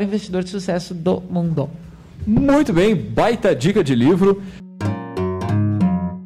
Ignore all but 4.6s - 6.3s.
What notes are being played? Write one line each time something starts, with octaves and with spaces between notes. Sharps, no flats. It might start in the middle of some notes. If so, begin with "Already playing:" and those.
Already playing: F#3
G#2
A#2 C#4
F#2 F#4
A#2
G#2 C#3
F2 F#3